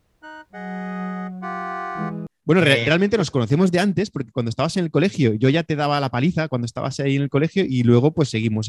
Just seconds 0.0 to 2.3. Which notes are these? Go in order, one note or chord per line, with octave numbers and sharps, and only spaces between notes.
D#4 F#6
F#3 G#4 D#5 F#5
F4 G4 F#5
E3 G#3